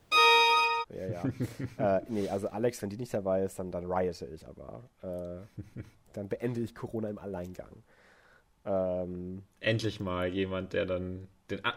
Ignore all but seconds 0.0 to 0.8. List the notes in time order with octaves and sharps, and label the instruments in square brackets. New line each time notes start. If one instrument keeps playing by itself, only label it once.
[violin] A#4 D#6